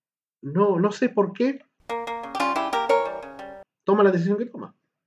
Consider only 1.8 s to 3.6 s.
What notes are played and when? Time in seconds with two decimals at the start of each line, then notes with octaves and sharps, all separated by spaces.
1.89 A#3
2.07 A#3
2.23 C#3
2.35 G4
2.40 G3 C#4 F4
2.56 C#3 E4 G4
2.72 A#3 G4 A#4
2.89 E3 A#4 C#5
3.05 G3
3.22 C#3
3.39 G3